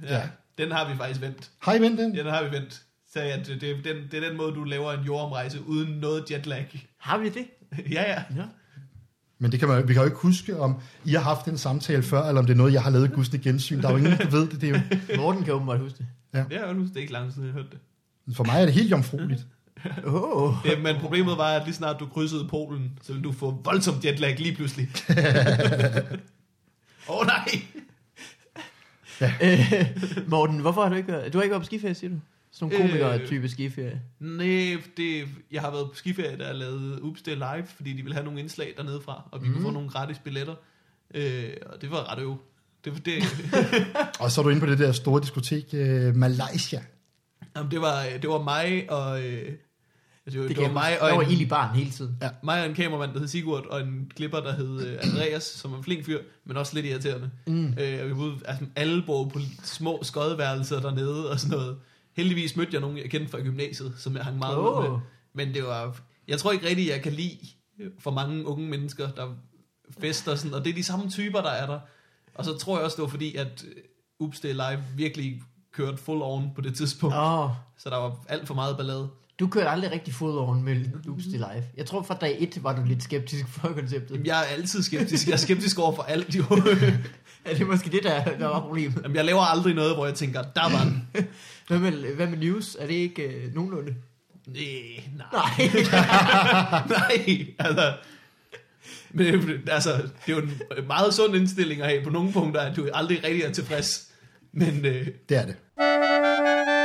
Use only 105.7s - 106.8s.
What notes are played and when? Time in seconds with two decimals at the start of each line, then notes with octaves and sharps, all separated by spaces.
105.79 D4 E5 F#5
106.01 E5 F#5
106.08 D4
106.23 F5 G5
106.37 D4
106.45 F#5 G#5
106.56 G#5
106.66 D4 G5 A5